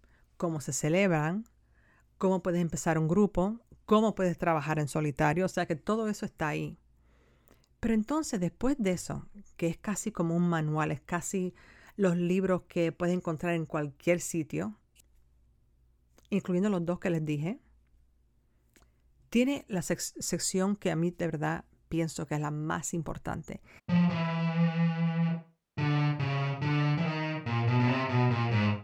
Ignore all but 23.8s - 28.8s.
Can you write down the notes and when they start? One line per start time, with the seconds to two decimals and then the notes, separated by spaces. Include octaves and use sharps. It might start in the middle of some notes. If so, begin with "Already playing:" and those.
23.89 F3
24.09 E3
25.78 D3
26.19 C#3
26.62 D3
26.98 E3
27.04 D#3
27.46 A#2
27.67 B2
27.80 B2
27.88 C3
28.09 B2
28.30 A#2
28.51 G#2